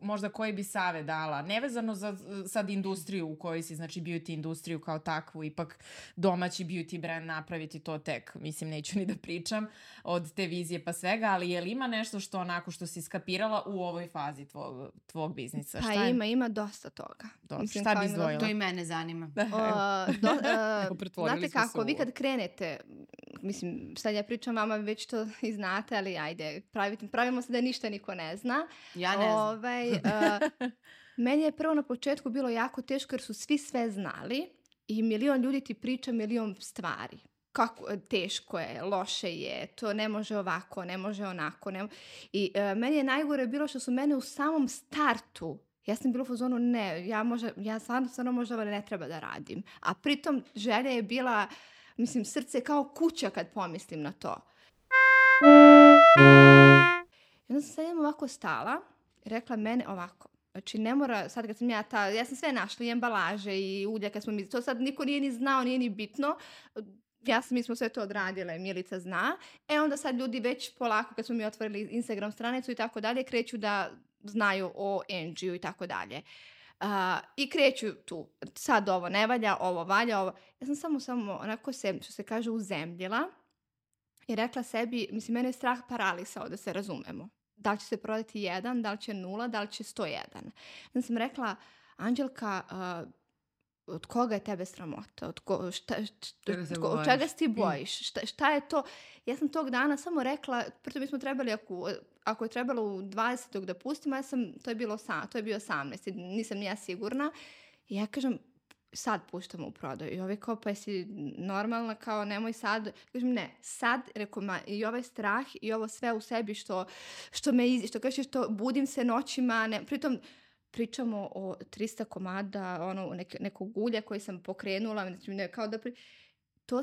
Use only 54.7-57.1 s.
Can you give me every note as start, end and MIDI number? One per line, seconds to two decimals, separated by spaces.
54.93 55.38 72
55.43 55.95 62
55.43 56.14 76
56.17 56.79 49
56.17 56.97 65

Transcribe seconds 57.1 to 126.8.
I onda sam sad ovako stala rekla mene ovako, Znači, ne mora, sad kad sam ja ta, ja sam sve našla i embalaže i ulja kad smo mi, to sad niko nije ni znao, nije ni bitno. Ja sam, mi smo sve to odradile, Milica zna. E onda sad ljudi već polako kad smo mi otvorili Instagram stranicu i tako dalje, kreću da znaju o Angiju i tako dalje. Uh, I kreću tu, sad ovo ne valja, ovo valja, ovo. Ja sam samo, samo onako se, što se kaže, uzemljila i rekla sebi, mislim, mene je strah paralisao, da se razumemo da li će se prodati jedan, da li će nula, da li će 101. Onda sam rekla, Anđelka, uh, od koga je tebe sramota? Od, ko, šta, šta, od, od čega se ti bojiš? Šta, šta je to? Ja sam tog dana samo rekla, prvo mi smo trebali, ako, ako je trebalo u 20. da pustimo, ja sam, to je bilo sam, to je bio 18. Nisam ja sigurna. I ja kažem, sad puštamo u prodaju. I ovaj kao, pa jesi normalna, kao nemoj sad. Kažem, ne, sad, rekao, ma, i ovaj strah i ovo sve u sebi što, što me, iz, što kaže, što budim se noćima, ne, pritom, pričamo o 300 komada ono, neke, nekog ulja koji sam pokrenula, znači, ne, kao da pri... To